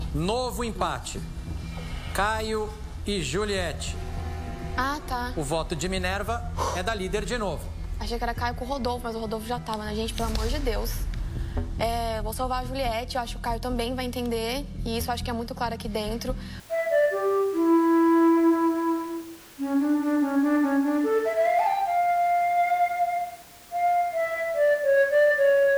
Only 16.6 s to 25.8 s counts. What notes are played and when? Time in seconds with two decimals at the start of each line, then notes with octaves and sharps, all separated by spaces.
16.71 E5
16.91 D5
17.12 G4
17.53 E4
19.59 C#4
19.80 D4
20.01 D4
20.21 C#4
20.41 D4
20.62 C#4
20.83 D4
21.04 A4
21.25 E5
21.36 E5
21.46 F5
21.59 A5
21.66 G5
21.86 F5
23.72 F5
24.13 E5
24.55 D5
24.83 C#5
25.11 D5
25.37 C#5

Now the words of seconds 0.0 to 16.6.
Novo empate. Caio e Juliette. Ah, tá. O voto de Minerva é da líder de novo. Achei que era Caio com o Rodolfo, mas o Rodolfo já tava, né? Gente, pelo amor de Deus. É, vou salvar a Juliette, eu acho que o Caio também vai entender, e isso eu acho que é muito claro aqui dentro.